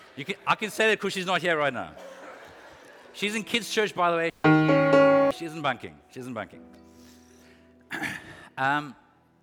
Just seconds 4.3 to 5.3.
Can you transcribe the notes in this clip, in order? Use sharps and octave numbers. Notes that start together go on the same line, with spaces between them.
D#3
C#4
C#4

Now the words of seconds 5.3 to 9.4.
She isn't bunking. She isn't bunking. um,